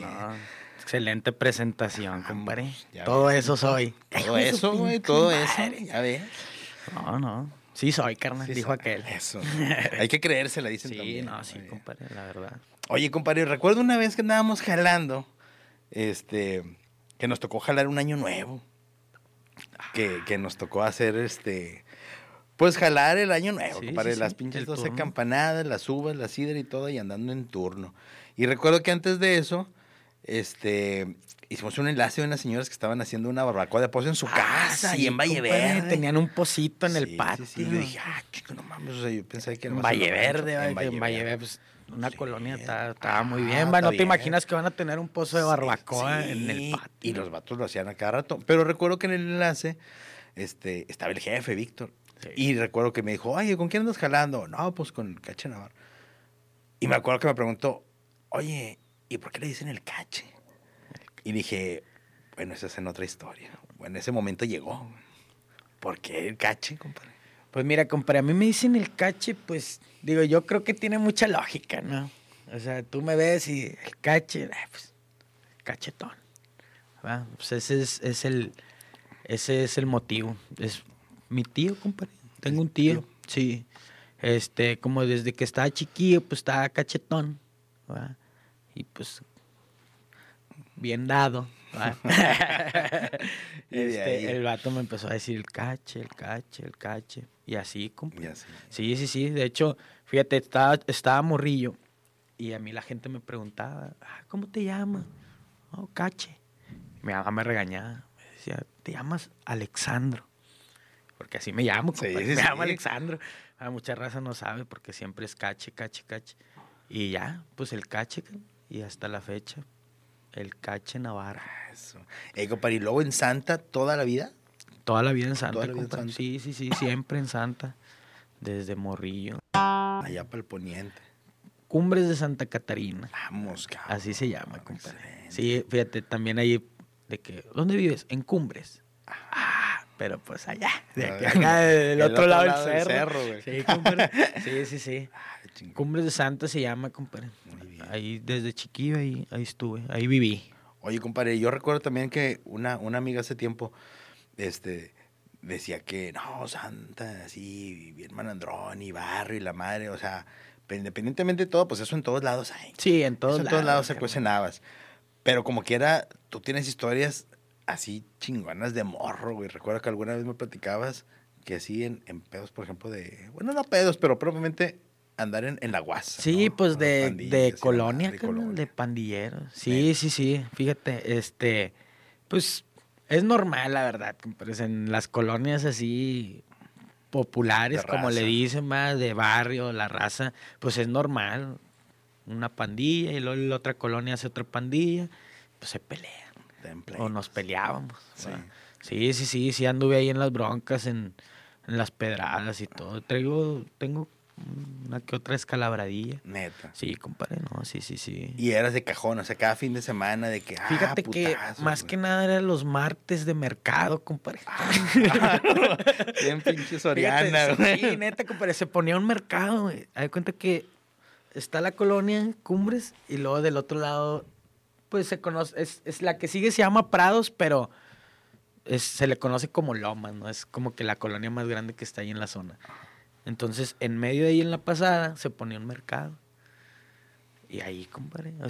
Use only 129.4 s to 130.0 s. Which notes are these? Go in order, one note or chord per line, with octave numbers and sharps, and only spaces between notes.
G3